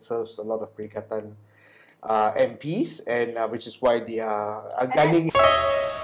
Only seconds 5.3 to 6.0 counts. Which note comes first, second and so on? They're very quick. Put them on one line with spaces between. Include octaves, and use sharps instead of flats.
C#5 E5 D#5